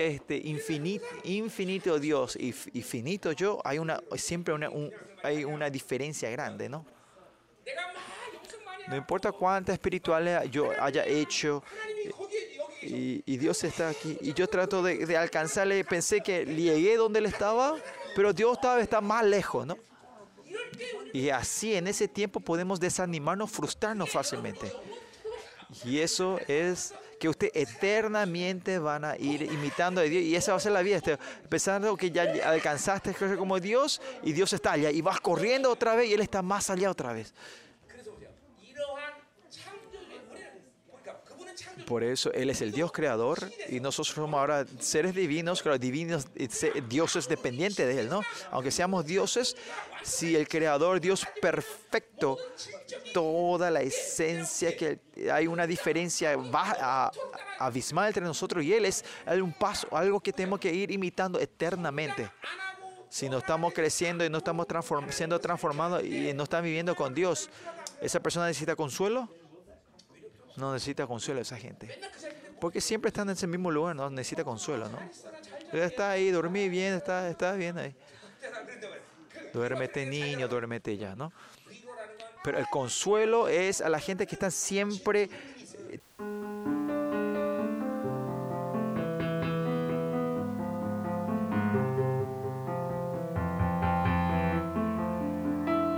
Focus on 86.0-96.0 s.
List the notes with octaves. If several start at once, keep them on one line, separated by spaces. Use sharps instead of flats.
G#3
G#3
D3
D4
G#3
D4
A3
C4
C3
F3
F3
A3
E3
E3
E3
B3
E3
B3
G#2
F3
G#2
F3
A3
G#2
C3
C3
C3
C3
F3
F3
E3
F2
F2
F2
F2
E3
E4
A3
F3
D3
D3
E4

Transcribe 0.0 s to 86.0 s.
este infinito, Dios y, finito yo, hay una siempre una, hay una diferencia grande, ¿no? No importa cuánta espiritualidad yo haya hecho, y, Dios está aquí. Y yo trato de, alcanzarle. Pensé que llegué donde él estaba, pero Dios estaba está más lejos, ¿no? Y así en ese tiempo podemos desanimarnos, frustrarnos fácilmente. Y eso es que usted eternamente van a ir imitando a Dios. Y esa va a ser la vida. Este, pensando que ya alcanzaste como Dios y Dios está allá. Y vas corriendo otra vez y Él está más allá otra vez. Por eso Él es el Dios creador y nosotros somos ahora seres divinos, pero divinos, dioses dependientes de Él, ¿no? Aunque seamos dioses, si el creador, Dios perfecto, toda la esencia que hay una diferencia a, a, abismal entre nosotros y Él es un paso, algo que tenemos que ir imitando eternamente si no estamos creciendo y no estamos siendo transformados y no estamos viviendo con Dios, ¿esa persona necesita consuelo? No necesita consuelo esa gente. Porque siempre están en ese mismo lugar, no necesita consuelo, ¿no? Está ahí, dormí bien, está, está bien ahí. Duérmete niño, duérmete ya, ¿no? Pero el consuelo es a la gente que está siempre, eh,